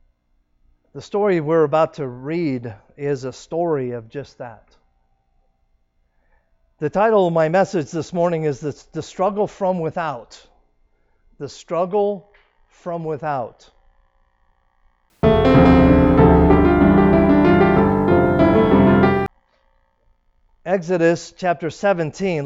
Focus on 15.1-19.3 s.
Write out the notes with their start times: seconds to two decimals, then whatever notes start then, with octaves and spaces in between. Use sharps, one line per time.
15.23 E1 A3
15.45 C4
15.54 D2 C3 F3
15.65 C4
15.87 E1 D4
16.17 D2 C3 F3 A4
16.50 G1 G4
16.65 F4
16.81 G2 E3 D4
16.98 G4
17.12 G1 E4
17.29 D4
17.45 G2 E3 F4
17.61 G4
17.76 G1 A4
18.08 F2 C3 F3 F4
18.39 G1 E4
18.55 A3
18.71 F2 C3 F3 G3
18.87 F4
19.03 G4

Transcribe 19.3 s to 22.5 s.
Exodus chapter 17.